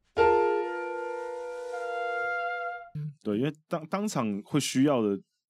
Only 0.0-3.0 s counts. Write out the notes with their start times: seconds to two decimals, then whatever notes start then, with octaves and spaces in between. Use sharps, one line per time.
0.17 F4 G#4 A#4 A5
0.63 B4
1.73 F5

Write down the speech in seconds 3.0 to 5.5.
对，因为当当场会需要的。